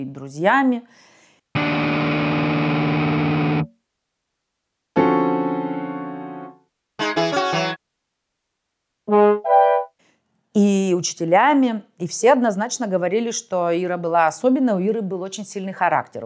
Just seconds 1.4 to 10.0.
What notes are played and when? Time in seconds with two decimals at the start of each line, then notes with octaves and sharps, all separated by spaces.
1.56 D#2 D4
4.96 D3 F3 C4 C#4 F#4 A4
6.99 G#3 D#4
7.16 E3 E4 G#4
7.32 C#4 F#4
7.53 E3 F#3
9.09 G#3
9.45 B4 D5 E5 G5